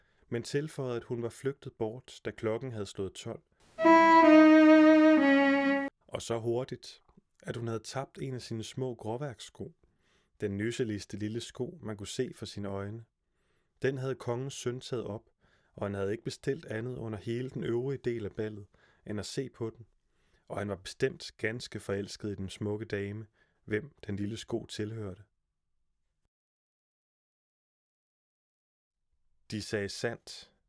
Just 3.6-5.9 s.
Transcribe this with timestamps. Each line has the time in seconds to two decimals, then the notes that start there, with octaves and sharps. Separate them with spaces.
3.81 E4
4.27 D#4
5.20 C#4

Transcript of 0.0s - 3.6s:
men tilføjede, at hun var flygtet bort, da klokken havde slået 12,